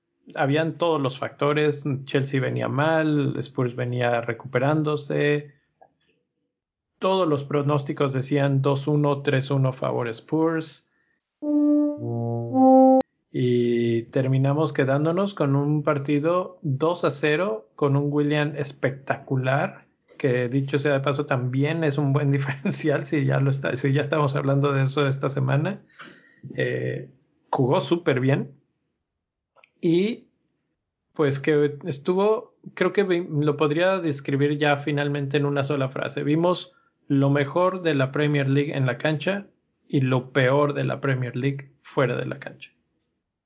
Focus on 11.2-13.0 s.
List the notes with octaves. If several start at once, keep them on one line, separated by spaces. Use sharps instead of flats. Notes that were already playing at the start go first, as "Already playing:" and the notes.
D4
A#2
C4